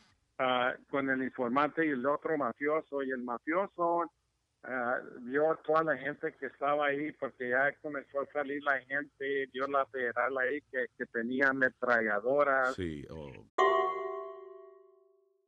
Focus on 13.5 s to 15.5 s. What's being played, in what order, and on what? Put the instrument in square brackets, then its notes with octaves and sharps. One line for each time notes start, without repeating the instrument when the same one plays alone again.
[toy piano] F#4 G4 E5 F#5 C6 C#6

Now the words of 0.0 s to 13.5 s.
ah, con el informante y el otro mafioso, y el mafioso ah, vio a toda la gente que estaba ahí, porque ya comenzó a salir la gente, vio la federal ahí que, que tenía ametralladoras, Sí, oh